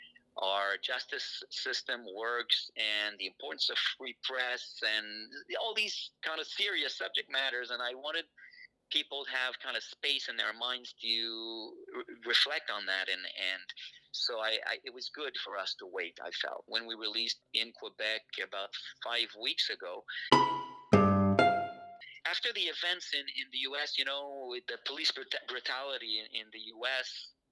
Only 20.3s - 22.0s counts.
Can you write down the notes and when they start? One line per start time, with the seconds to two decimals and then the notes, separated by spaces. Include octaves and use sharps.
20.32 B5
20.93 G2
21.39 F5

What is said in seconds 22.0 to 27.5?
after the events in, in the us you know with the police brutality in, in the us